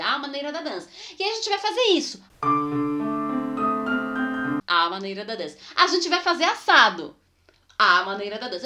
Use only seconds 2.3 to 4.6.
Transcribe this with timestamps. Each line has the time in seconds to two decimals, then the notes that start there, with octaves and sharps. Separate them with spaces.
2.42 D3 D6
2.71 D3
3.00 A3
3.29 C4
3.57 A3 D#6
3.86 C4 F6
4.16 C4 G6
4.34 G6
4.44 D3